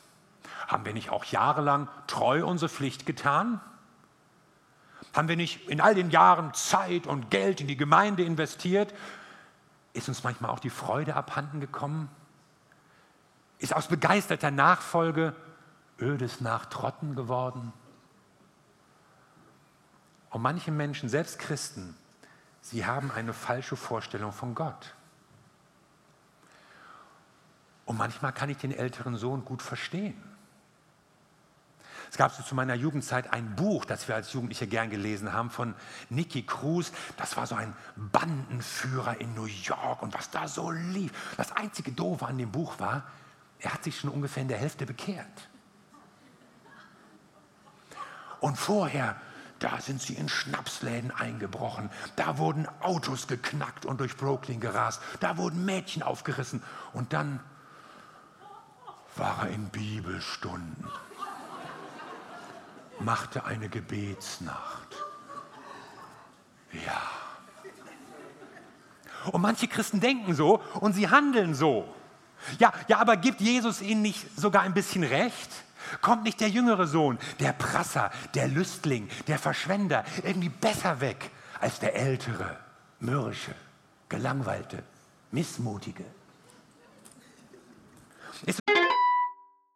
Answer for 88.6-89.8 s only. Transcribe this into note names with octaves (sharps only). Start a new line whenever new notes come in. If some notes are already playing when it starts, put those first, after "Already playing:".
G#4
F4
C5
B5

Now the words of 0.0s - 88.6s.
Haben wir nicht auch jahrelang treu unsere Pflicht getan? Haben wir nicht in all den Jahren Zeit und Geld in die Gemeinde investiert? Ist uns manchmal auch die Freude abhanden gekommen? Ist aus begeisterter Nachfolge ödes Nachtrotten geworden? Und manche Menschen, selbst Christen, sie haben eine falsche Vorstellung von Gott. Und manchmal kann ich den älteren Sohn gut verstehen. Es gab so zu meiner Jugendzeit ein Buch, das wir als Jugendliche gern gelesen haben, von Nicky Cruz. Das war so ein Bandenführer in New York und was da so lief. Das einzige Doofe an dem Buch war, er hat sich schon ungefähr in der Hälfte bekehrt. Und vorher, da sind sie in Schnapsläden eingebrochen. Da wurden Autos geknackt und durch Brooklyn gerast. Da wurden Mädchen aufgerissen. Und dann war er in Bibelstunden, machte eine Gebetsnacht. Ja. Und manche Christen denken so und sie handeln so. Ja, ja, aber gibt Jesus ihnen nicht sogar ein bisschen recht? Kommt nicht der jüngere Sohn, der Prasser, der Lüstling, der Verschwender irgendwie besser weg als der ältere, mürrische, gelangweilte, missmutige? Ist